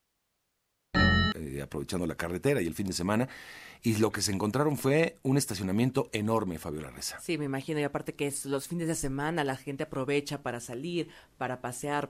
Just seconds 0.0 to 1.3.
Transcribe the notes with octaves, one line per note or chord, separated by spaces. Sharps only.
F1 F#3 G#3 A3 D4 E6 A6 A#6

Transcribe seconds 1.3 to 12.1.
eh, aprovechando la carretera y el fin de semana. Y lo que se encontraron fue un estacionamiento enorme, Fabiola Reza. Sí, me imagino. Y aparte que es los fines de semana, la gente aprovecha para salir, para pasear,